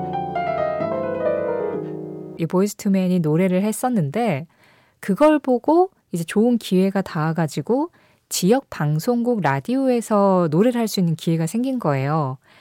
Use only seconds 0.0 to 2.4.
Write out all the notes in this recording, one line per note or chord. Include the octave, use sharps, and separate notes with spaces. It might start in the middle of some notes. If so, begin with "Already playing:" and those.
Already playing: F2 D3 F#3 F#5
G5
F5
E5
D#5
G2 E3 A3 E5
C5
B4
B4
D#5
D5
B4
A#4
G#4
D#3 F#3 G#4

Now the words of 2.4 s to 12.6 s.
이 보이스 투맨이 노래를 했었는데 그걸 보고 이제 좋은 기회가 닿아가지고 지역 방송국 라디오에서 노래를 할수 있는 기회가 생긴 거예요.